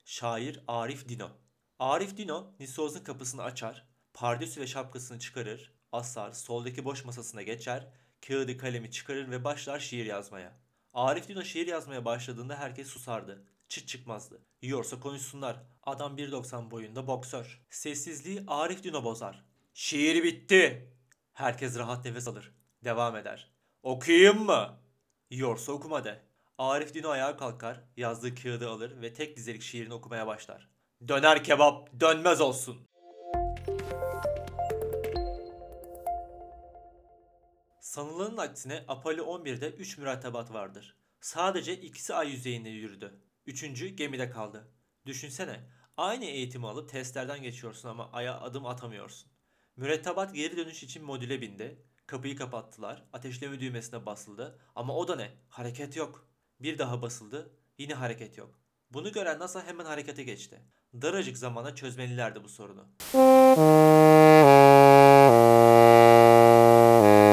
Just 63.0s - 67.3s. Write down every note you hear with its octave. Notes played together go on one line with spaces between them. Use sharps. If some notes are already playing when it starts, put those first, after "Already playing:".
C4
D#3
C#3
A#2
G#2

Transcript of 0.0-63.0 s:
Şair Arif Dino. Arif Dino Nisoz'un kapısını açar, pardesü ve şapkasını çıkarır, asar, soldaki boş masasına geçer, kağıdı kalemi çıkarır ve başlar şiir yazmaya. Arif Dino şiir yazmaya başladığında herkes susardı. Çıt çıkmazdı. Yiyorsa konuşsunlar. Adam 1.90 boyunda boksör. Sessizliği Arif Dino bozar. Şiir bitti. Herkes rahat nefes alır. Devam eder. Okuyayım mı? Yiyorsa okuma de. Arif Dino ayağa kalkar, yazdığı kağıdı alır ve tek dizelik şiirini okumaya başlar. Döner kebap dönmez olsun. Sanılanın aksine Apollo 11'de 3 mürettebat vardır. Sadece ikisi ay yüzeyinde yürüdü. Üçüncü gemide kaldı. Düşünsene, aynı eğitimi alıp testlerden geçiyorsun ama aya adım atamıyorsun. Mürettebat geri dönüş için modüle bindi. Kapıyı kapattılar. Ateşleme düğmesine basıldı. Ama o da ne? Hareket yok. Bir daha basıldı. Yine hareket yok. Bunu gören NASA hemen harekete geçti. Daracık zamana çözmelilerdi bu sorunu.